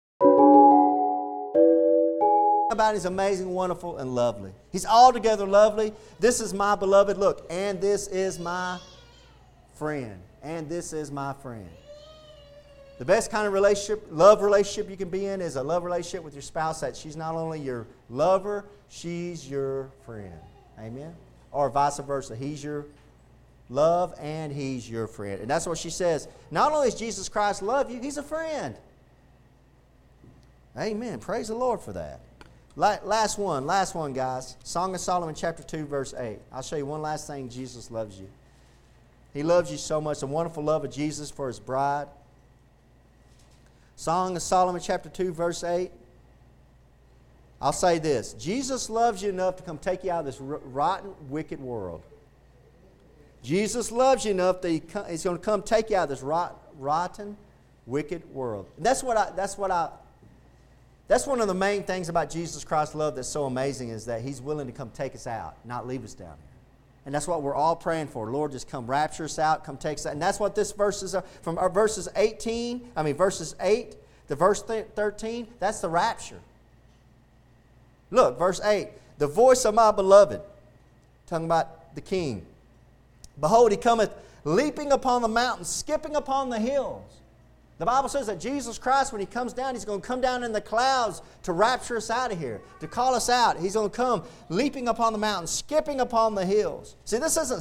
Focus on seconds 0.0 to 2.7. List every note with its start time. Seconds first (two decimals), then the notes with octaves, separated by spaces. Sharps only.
0.21 D4 F#4 B4 C#5 B5
0.38 G#4 G#5
0.54 G#4 G#5
0.71 F#5
1.55 E4 B4 D5
2.21 G#4 G#5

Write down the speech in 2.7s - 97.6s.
about him is amazing, wonderful, and lovely. He's altogether lovely. This is my beloved. Look, and this is my friend. And this is my friend. The best kind of relationship, love relationship you can be in is a love relationship with your spouse that she's not only your lover, she's your friend. Amen? Or vice versa. He's your love and he's your friend. And that's what she says. Not only does Jesus Christ love you, he's a friend. Amen. Praise the Lord for that. Last one, last one, guys. Song of Solomon, chapter 2, verse 8. I'll show you one last thing Jesus loves you. He loves you so much. The wonderful love of Jesus for his bride. Song of Solomon, chapter 2, verse 8. I'll say this Jesus loves you enough to come take you out of this rotten, wicked world. Jesus loves you enough that he He's going to come take you out of this rot, rotten, wicked world. And that's what I, that's what I, that's one of the main things about Jesus Christ's love that's so amazing is that He's willing to come take us out, not leave us down here. And that's what we're all praying for. Lord, just come rapture us out, come take us out. And that's what this verse is uh, from our verses 18, I mean, verses 8 The verse 13, that's the rapture. Look, verse 8 the voice of my beloved, talking about the king. Behold, he cometh leaping upon the mountains, skipping upon the hills. The Bible says that Jesus Christ, when He comes down, He's going to come down in the clouds to rapture us out of here, to call us out. He's going to come leaping upon the mountains, skipping upon the hills. See, this isn't